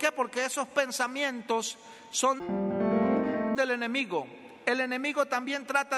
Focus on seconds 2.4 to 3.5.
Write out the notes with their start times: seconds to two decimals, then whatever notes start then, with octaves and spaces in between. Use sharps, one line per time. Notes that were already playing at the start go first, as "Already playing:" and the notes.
Already playing: F3
2.49 G3
2.70 G3
2.80 A3
2.91 A#3
3.02 C4
3.13 D#4
3.23 D#4
3.34 A3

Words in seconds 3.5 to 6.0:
del enemigo. El enemigo también trata